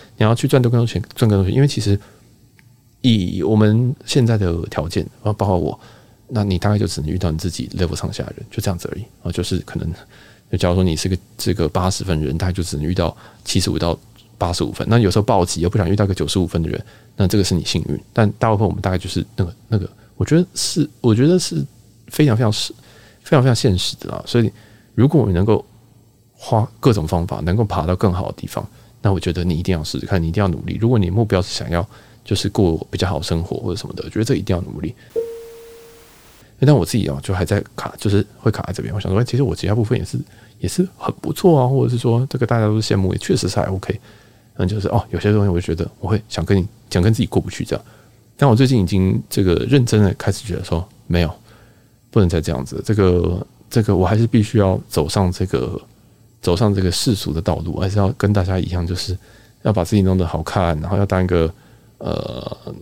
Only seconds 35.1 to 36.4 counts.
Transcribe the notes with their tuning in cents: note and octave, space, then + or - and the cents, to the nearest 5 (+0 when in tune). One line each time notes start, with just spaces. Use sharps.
A#4 -20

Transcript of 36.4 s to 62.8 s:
但我自己啊，就还在卡，就是会卡在这边。我想说，其实我其他部分也是 也是很不错啊，或者是说这个大家都是羡慕，也确实是还 OK。嗯，就是哦，有些东西我就觉得我会想跟你想跟自己过不去这样。但我最近已经这个认真的开始觉得说，没有，不能再这样子。这个这个我还是必须要走上这个走上这个世俗的道路，还是要跟大家一样，就是要把自己弄得好看，然后要当一个。呃，